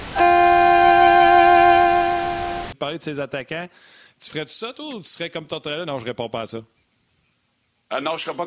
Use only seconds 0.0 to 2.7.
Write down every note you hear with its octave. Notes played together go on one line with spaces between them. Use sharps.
F4 G5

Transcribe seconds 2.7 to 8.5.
parler de ses attaquants. Tu ferais-tu ça, toi, ou tu serais comme Tortorella? Non, je réponds pas à ça. Euh, non, je ne serais pas